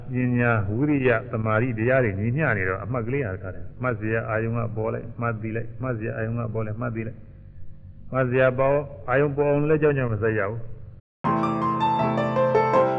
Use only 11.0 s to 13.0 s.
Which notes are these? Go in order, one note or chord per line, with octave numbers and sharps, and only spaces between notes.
E2 C3 A3 E4 C6
D6
C6
A5
E2 C3 A3 E4 E5
D5
C5
A4
C3 G3 E4 C5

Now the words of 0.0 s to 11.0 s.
ပညာဝိရိယသမာဓိတရားတွေညီမျှနေတော့အမှတ်ကလေးရထားတယ်မှတ်စရာအာယုံကပေါ်လိုက်မှတ်သိလိုက်မှတ်စရာအာယုံကပေါ်လိုက်မှတ်သိလိုက်မှတ်စရာပေါ်အာယုံပေါ်အောင်လည်းကြောင်းကြောင်းမဆက်ရဘူး